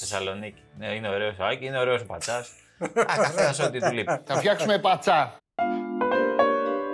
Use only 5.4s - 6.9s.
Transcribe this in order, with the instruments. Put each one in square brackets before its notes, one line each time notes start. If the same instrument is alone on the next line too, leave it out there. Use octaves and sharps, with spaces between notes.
[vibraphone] G#3 B3 D4 F4 [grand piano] F5
[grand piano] B4
[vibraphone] A#3 D4 G4 A#4 D5 [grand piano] C5
[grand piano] C#5
[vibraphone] D4 G4 B4 D5 F5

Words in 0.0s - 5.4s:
Θεσσαλονίκη. Ναι, είναι ωραίος ο Άκης, είναι ωραίος ο πατσάς. Α, καθένας ό,τι του λείπει. Θα φτιάξουμε πατσά.